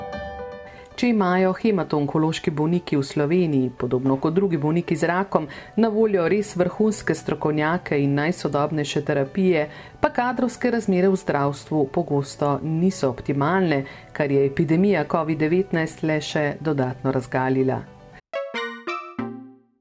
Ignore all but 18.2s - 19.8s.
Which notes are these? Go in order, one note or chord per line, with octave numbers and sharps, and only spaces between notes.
C#5 E5
A#3 A#4 C6 D6 F#6 A#6
F4 D#5 D6 E6
A#2 C4 G4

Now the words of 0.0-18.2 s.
Če imajo hematonkološki bolniki v Sloveniji, podobno kot drugi bolniki z rakom, na voljo res vrhunske strokovnjake in najsodobnejše terapije, pa kadrovske razmere v zdravstvu pogosto niso optimalne, kar je epidemija COVID-19 le še dodatno razgalila